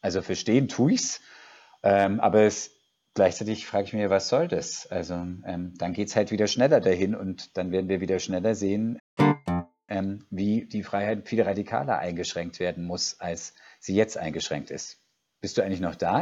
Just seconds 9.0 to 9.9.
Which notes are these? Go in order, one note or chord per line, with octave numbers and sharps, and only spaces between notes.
D3 G3 A#3
F2